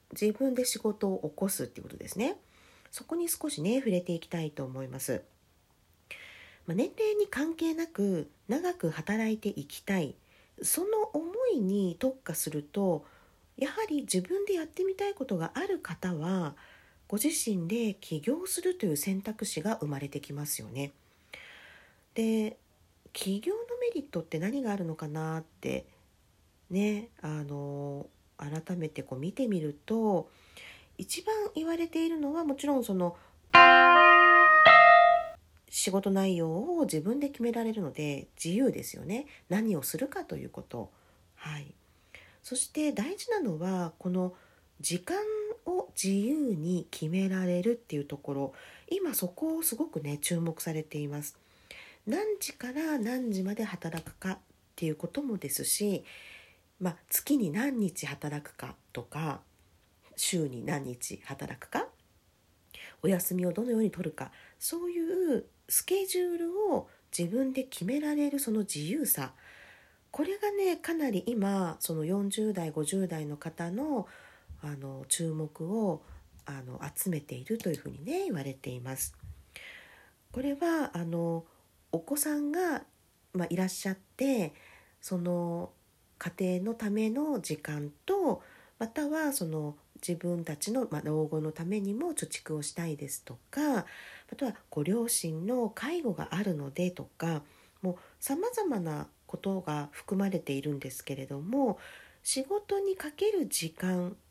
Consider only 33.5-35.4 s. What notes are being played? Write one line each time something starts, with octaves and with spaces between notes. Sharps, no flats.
C4 F4
D#5
E5 F5 E6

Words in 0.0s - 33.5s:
自分で仕事を起こすっていうことですね。そこに少しね触れていきたいと思います、まあ、年齢に関係なく長く働いていきたい。その思いに特化するとやはり自分でやってみたいことがある方はご自身で起業するという選択肢が生まれてきますよね。で起業のメリットって何があるのかなってねあの改めてこう見てみると一番言われているのはもちろんその